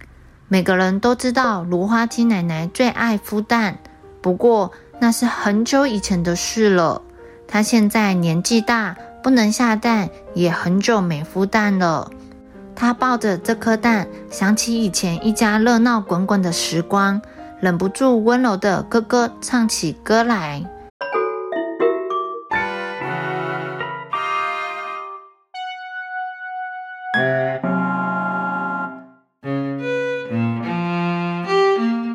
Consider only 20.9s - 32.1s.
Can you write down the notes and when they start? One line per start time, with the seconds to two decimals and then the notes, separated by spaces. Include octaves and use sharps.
21.01 C#5 B5
21.12 F#4 A4 C5 G#5
21.52 E4 E5
21.79 E4 F#4 G4 A#4 E5
22.10 D6
22.51 G3 F4 B4 A5 A6 C#7
23.01 C#3 E3 E4 F#4 F6
23.81 A#4 B5
24.13 F4 G4 D#5 F5 A#5 D6 G6
25.54 F#5
27.14 C3 G#6
27.63 D#2 C3 F#3 C#4 F4
29.44 C#3
29.80 B4
30.29 A#2
30.64 F3
31.47 G4
31.79 A#3